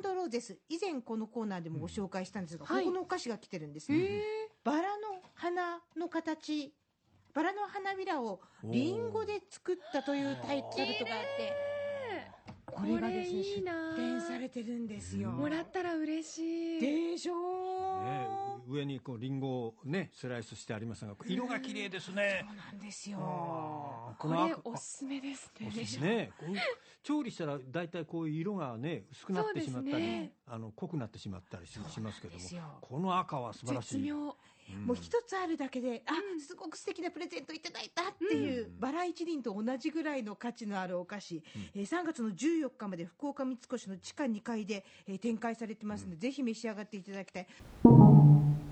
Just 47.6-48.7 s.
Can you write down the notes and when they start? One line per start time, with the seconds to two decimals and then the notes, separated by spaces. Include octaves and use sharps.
47.85 A#3
47.90 C3
47.95 D#3
48.01 G#3
48.06 D3